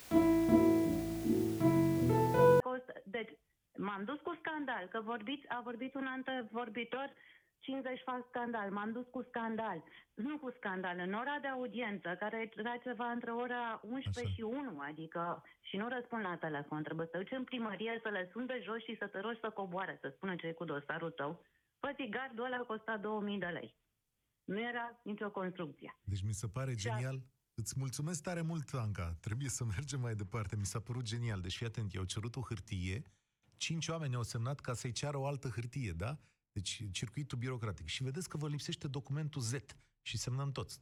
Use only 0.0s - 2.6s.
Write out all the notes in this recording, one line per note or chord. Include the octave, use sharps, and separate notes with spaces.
A1 E4
A2 E3 A3 E4 F#4
A1
A2 E3 A3 F#4
F#1 E4
E2 B2
A4
F#1 B4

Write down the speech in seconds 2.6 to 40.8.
costă... Deci, m-am dus cu scandal, că vorbiți, a vorbit un antevorbitor, 50 fac scandal, m-am dus cu scandal. Nu cu scandal, în ora de audiență, care era ceva între ora 11 Așa. și 1, adică, și nu răspund la telefon, trebuie să duci în primărie, să le sun de jos și să te rogi să coboare, să spună ce e cu dosarul tău. Păi, gardul ăla costa 2000 de lei. Nu era nicio construcție. Deci mi se pare genial. Îți mulțumesc tare mult, Anca. Trebuie să mergem mai departe. Mi s-a părut genial. Deci, fii atent, i-au cerut o hârtie, cinci oameni au semnat ca să-i ceară o altă hârtie, da? Deci, circuitul birocratic. Și vedeți că vă lipsește documentul Z. Și semnăm toți.